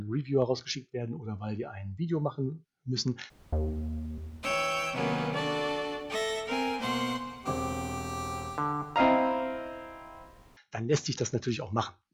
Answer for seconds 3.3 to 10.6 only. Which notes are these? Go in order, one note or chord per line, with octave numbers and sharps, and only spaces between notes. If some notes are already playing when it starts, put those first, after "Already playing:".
D#2
E3 C#5 G5 E6 G6
C3 D#3 F#3 A#3 B3 C#4
D4 F#4 A4 D5
A4 E5 A#6
C4 A#4 G#5
B2 A#3 C5 F#5 C6
E1 C4 G4 D6
D3
C4 E4 D#5 F5 A#5